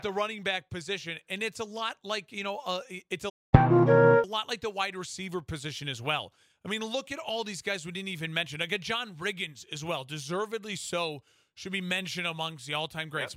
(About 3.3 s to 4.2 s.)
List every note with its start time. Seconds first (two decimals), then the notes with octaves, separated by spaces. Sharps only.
3.54 B2 D#3 E3 G5
3.70 F4
3.87 A#4 C#5